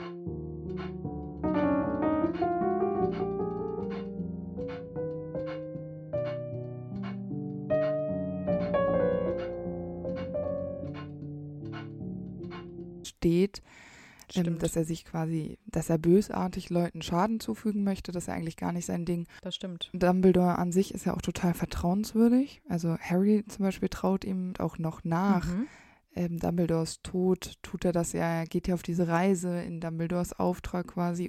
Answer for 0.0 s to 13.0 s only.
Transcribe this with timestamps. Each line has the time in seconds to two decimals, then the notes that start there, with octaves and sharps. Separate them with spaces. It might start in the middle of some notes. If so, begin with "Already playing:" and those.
Already playing: F3
0.26 D#2
0.65 F#3
1.04 D2
1.43 B1 D#4
1.54 D4
1.63 C#4
1.83 A3 D4
2.02 D#4
2.22 F3 E4
2.41 F4
2.61 G#3 F#4
2.80 G4
2.95 F#4
3.00 A#1 G4
3.20 G4
3.39 A#1 G#4
3.59 A4
3.78 G3 A#4
4.17 F2
4.57 A1 B4
4.96 D#3 B4
5.35 D#3 C5
5.74 D#3
6.13 B2 D5
6.52 B2
6.91 G3
7.30 D3
7.69 D3 D#5
8.09 F#2
8.47 A#1 D5
8.74 C#5
8.87 A#1
8.94 C5
9.00 B4
9.26 F3 C5
9.65 F2
10.04 F#1 C5
10.34 D5
10.43 F#1 C#5
10.83 D3
11.22 D3
11.60 A2
12.00 B1
12.39 F3
12.78 F3